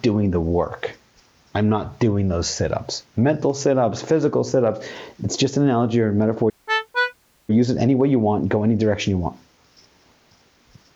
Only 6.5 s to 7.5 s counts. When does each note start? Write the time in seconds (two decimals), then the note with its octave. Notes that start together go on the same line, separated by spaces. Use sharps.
6.69 A4
6.96 B4